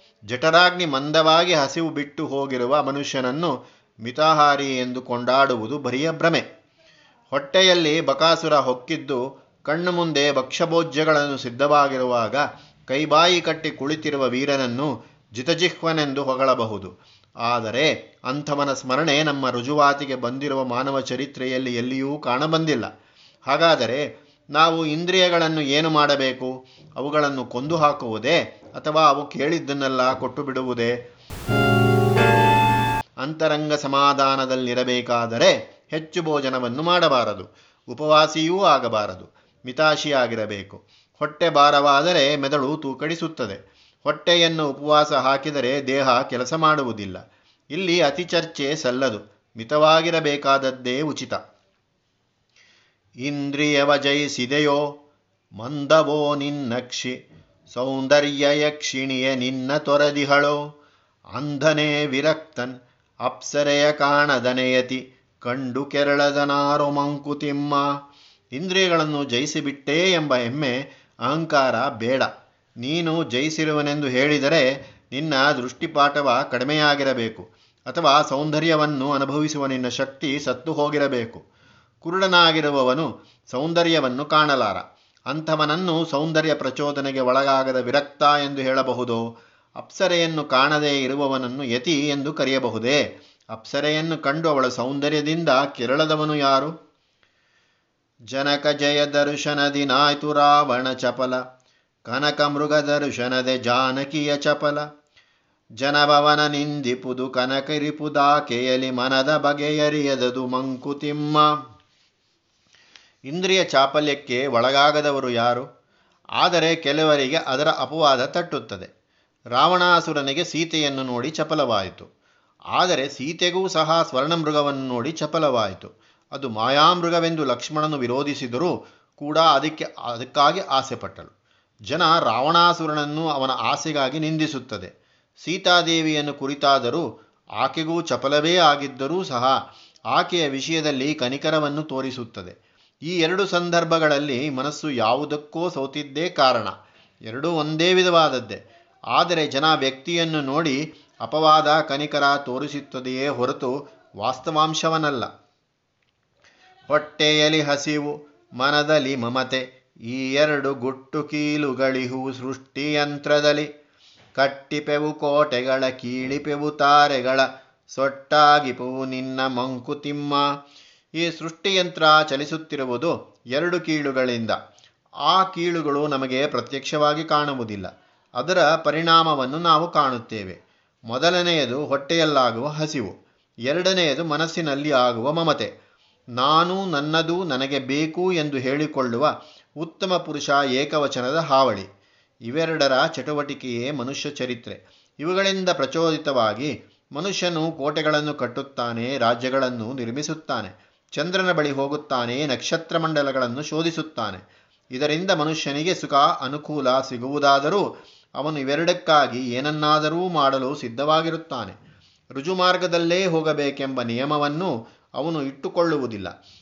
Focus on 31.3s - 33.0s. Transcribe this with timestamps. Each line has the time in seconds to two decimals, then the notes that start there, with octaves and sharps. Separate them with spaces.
31.48 A#2 C#3 G#3 C#4 F#4 G4 F5
32.16 A3 A#3 D4 A5